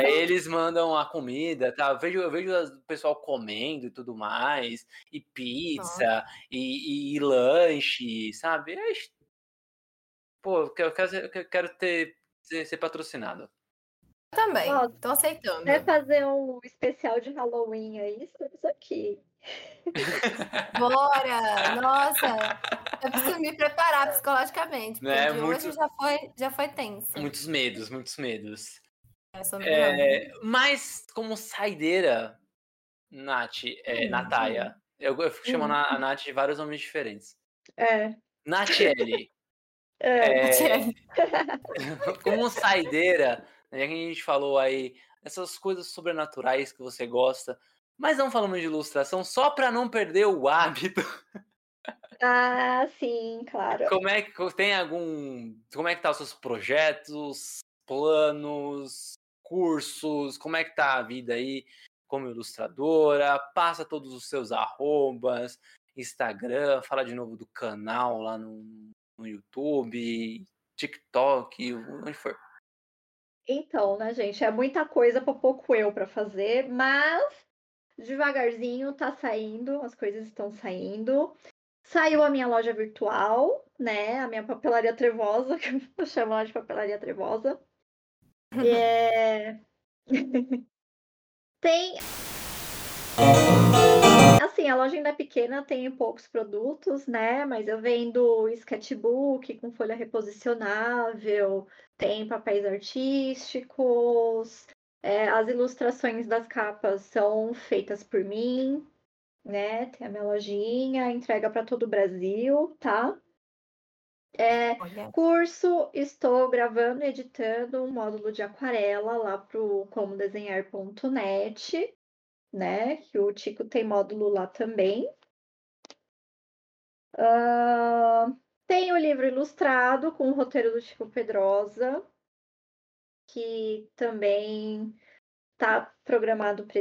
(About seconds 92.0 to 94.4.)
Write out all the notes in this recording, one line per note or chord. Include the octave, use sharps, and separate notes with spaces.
A#2 C#3
D#4 B4
A#1
B3 F4 A4
G3 G#3 A#3 D#4 G4
A#1 C#3 G3 G5 C6